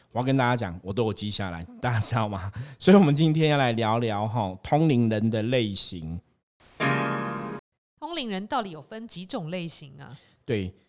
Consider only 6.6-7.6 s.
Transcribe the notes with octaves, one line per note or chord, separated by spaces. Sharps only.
C#3 E3 F3 G3 G#3 A#3